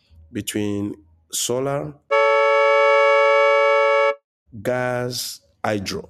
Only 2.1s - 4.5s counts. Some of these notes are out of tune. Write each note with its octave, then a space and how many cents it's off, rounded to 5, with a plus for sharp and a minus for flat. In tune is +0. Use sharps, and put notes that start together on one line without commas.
A4 +0 C#5 +25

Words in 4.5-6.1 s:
gas, hydro.